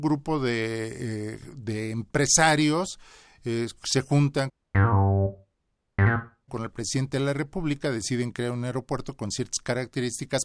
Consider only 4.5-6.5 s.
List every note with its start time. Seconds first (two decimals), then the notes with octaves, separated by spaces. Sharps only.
4.75 G2
4.84 A#2
4.92 G2
5.98 G2
6.06 A#2